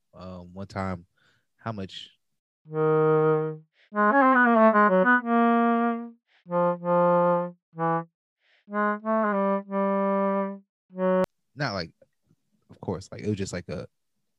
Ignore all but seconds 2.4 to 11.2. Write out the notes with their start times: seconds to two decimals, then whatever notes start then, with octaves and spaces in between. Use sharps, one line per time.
2.67 D#3
3.94 G#3
4.12 C#4
4.22 C4
4.34 B3
4.45 A#3
4.57 A3
4.74 G#3
4.89 F#3
5.04 B3
5.21 A#3
6.48 F3
6.79 F3
7.75 E3
8.70 G#3
9.02 A3
9.24 G#3
9.34 G3
9.65 G3
10.92 F#3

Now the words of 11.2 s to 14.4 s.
Not like, of course, like it was just like a.